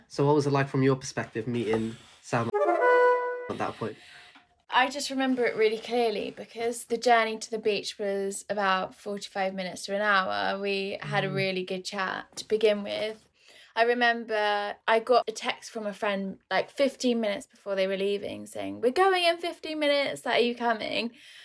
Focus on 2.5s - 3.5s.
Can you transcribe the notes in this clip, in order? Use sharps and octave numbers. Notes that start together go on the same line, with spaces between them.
G#4
D5
F4
E5
B4